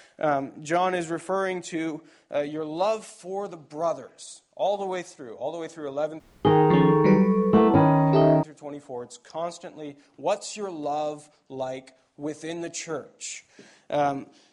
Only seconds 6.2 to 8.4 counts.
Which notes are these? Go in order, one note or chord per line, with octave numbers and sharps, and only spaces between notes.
D#3 D#4 G#4 A#4 G5
F3 C#4 A4 C#6
F#3 G3 B4
A3 A#3 E4 F#5 A5
D#3 C#4 B5
D#4 G4 A4 D#5 E5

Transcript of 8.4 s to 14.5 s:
through 24. It's constantly, what's your love like within the church? Um,